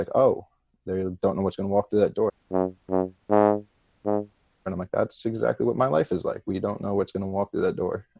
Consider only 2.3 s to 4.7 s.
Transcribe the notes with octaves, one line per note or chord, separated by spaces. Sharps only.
F#2
F#2
G#2
G#2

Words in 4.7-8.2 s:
And I'm like, that's exactly what my life is like. We don't know what's going to walk through that door.